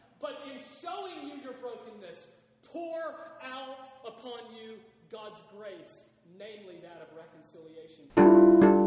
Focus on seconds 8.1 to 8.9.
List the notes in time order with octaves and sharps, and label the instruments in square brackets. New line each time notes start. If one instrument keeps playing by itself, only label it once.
[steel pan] G3 D4 A4 [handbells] F4
[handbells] E4
F4
[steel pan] G3 D4 A4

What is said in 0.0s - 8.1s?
but in showing you your brokenness, pour out upon you God's grace namely that of reconciliation